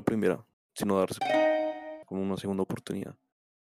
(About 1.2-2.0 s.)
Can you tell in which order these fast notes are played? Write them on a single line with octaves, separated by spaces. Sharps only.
G5 F#5 D#5 D#4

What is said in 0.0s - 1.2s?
primera, sino darse